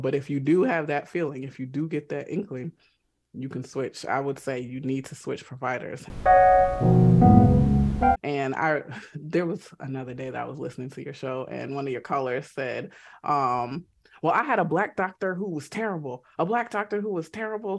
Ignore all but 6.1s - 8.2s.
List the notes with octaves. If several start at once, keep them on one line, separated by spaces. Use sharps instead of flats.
C#5 D#5 F#5
B2 D#3 F3
C2 F#2 A2 G#3 A#3 B3
C#2
B3 B4 F5 G5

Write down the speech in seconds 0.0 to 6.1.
But if you do have that feeling, if you do get that inkling, you can switch. I would say you need to switch providers.